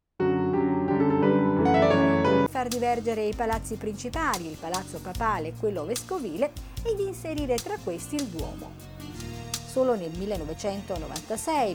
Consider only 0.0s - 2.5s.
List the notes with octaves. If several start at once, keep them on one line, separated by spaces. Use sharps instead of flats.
F#2 D3 F#3 F#4
F#2 D3 F#3 G4
F#2 D3 G3 G4
A4
A4
F#2 D3 G3 B4
F#2 E3 A3
F#5
E5
D5
F#2 E3 A3 C#5
C#3 G3 B4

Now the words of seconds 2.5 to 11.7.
far divergere i palazzi principali, il palazzo papale e quello vescovile, e di inserire tra questi il Duomo. Solo nel 1996,